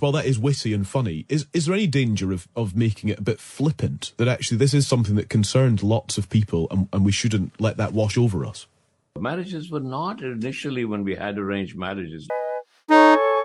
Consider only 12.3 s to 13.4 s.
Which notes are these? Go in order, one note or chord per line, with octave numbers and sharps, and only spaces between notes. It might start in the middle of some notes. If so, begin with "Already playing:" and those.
Already playing: B4 D#5 G#5
D#4 A4 C#5 G#5 C#6